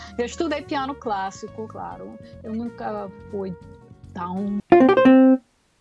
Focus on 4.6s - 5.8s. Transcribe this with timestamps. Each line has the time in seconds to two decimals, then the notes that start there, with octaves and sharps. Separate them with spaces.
4.72 F4
4.80 C4
4.89 G4
4.97 C5
5.05 C4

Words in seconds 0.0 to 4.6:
Eu estudei piano clássico, claro. Eu nunca fui tão